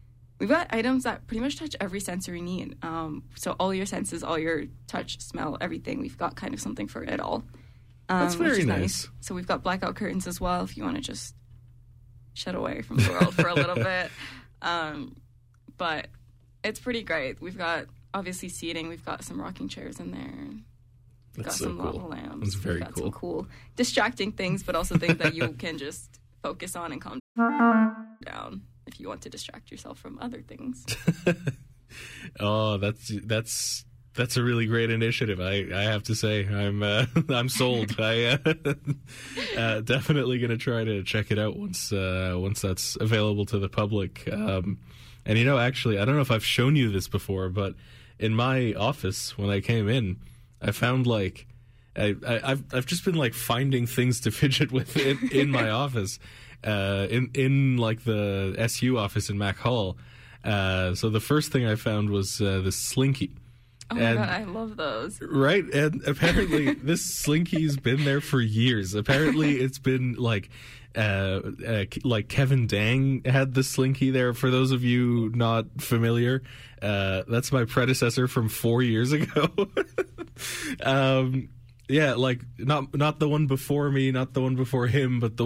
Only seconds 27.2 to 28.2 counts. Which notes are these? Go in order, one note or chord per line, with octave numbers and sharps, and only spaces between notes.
A#3
D4
A#3
A3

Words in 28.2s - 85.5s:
down if you want to distract yourself from other things. oh that's that's that's a really great initiative. I, I have to say I'm uh, I'm sold. I uh, uh, definitely going to try to check it out once uh, once that's available to the public. Um, and you know, actually, I don't know if I've shown you this before, but in my office when I came in, I found like I, I, I've I've just been like finding things to fidget with in, in my office, uh, in in like the SU office in Mac Hall. Uh, so the first thing I found was uh, this slinky. Oh my And- god, I love those. Right, and apparently this slinky's been there for years. Apparently, it's been like, uh, uh, like Kevin Dang had the slinky there. For those of you not familiar, uh, that's my predecessor from four years ago. um, yeah, like not not the one before me, not the one before him, but the